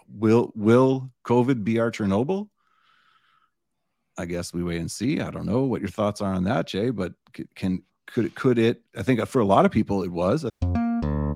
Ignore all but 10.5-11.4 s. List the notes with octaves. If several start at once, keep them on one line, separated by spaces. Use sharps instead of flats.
F2
A#3
D2